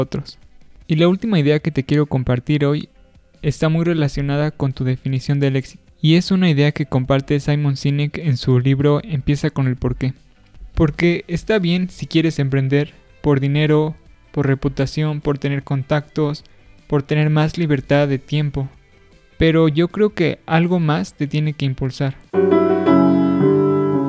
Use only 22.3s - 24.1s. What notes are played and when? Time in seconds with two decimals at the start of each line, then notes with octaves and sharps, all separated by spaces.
22.33 G2 F#3 F#4
22.51 E4
22.69 F#4
22.86 F#2 C#3 F#3 E4
23.40 G2 D3 G3
23.93 C#3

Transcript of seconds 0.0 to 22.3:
otros. Y la última idea que te quiero compartir hoy está muy relacionada con tu definición del éxito. Y es una idea que comparte Simon Sinek en su libro Empieza con el porqué. Porque está bien si quieres emprender por dinero, por reputación, por tener contactos, por tener más libertad de tiempo. Pero yo creo que algo más te tiene que impulsar,